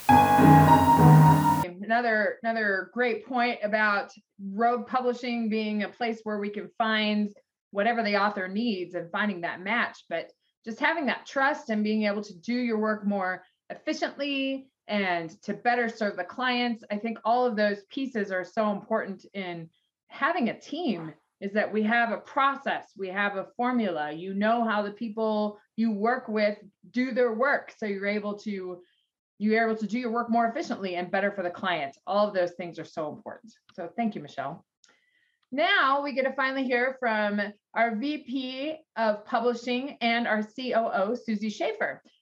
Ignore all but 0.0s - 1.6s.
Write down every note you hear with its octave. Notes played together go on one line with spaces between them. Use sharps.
G1 G#5
F#2 D#3 G#3
F1 A#5
D#2 D#3 G#3 B3
G2 A#5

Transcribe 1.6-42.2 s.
Another another great point about Rogue Publishing being a place where we can find whatever the author needs and finding that match, but just having that trust and being able to do your work more efficiently and to better serve the clients. I think all of those pieces are so important in having a team is that we have a process, we have a formula. You know how the people you work with do their work so you're able to you're able to do your work more efficiently and better for the client. All of those things are so important. So thank you, Michelle. Now we get to finally hear from our VP of Publishing and our COO, Susie Schaefer.